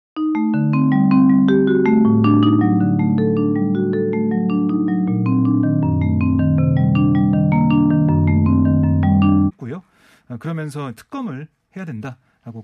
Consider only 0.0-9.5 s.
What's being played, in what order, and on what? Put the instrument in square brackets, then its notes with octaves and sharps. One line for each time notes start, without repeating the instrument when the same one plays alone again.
[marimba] D#4
A3
D3
C4
G3
C4
G3
G4
F#4
A3
A2
D4
D#4
F#3
D3
A3
A4
D4
G3
F#4
A4
A3
F#3
D4
D#4
F#3
A#2
C4
D4
D#3
F#2
A3
C4
D#3
C3
G3
D4
G3
D#3
A#3
D4
D#3
F#2
A3
C4
D#3
F#2
G3
D4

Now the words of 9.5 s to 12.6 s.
했고요. 어, 그러면서 특검을 해야 된다라고